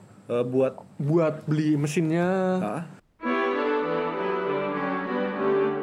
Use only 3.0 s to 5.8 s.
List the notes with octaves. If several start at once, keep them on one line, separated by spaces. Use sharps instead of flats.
B3 E4 G4 C#5
B3 D4 A4
E3 B3 D4 A4
F#3 B3 E4 G4 B4
D3 G3 D4
F#3 C#4 G4
G3 B3 D4 F#4
D3 A3 C#4 G4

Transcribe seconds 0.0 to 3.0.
Eh, buat Buat beli mesinnya, ah,